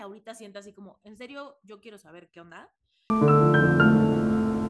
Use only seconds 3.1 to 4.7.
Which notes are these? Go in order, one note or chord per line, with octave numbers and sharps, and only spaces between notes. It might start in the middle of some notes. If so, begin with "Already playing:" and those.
Already playing: A3 D6
D3
E6
F3
G6
F2
A3 F6